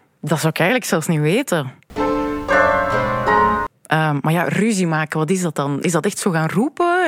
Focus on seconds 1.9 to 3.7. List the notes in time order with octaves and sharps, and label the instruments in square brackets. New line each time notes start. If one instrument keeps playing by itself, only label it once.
[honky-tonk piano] D3 A4 C5 [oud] A3
[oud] F#2 F5 [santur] D4 C5 D6 [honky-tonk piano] C#5 E5
[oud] B2 G#3 C4
[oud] F#2 A3 C#4 [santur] G#3 A#5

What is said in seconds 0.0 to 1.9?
dat zou ik eigenlijk zelfs niet weten.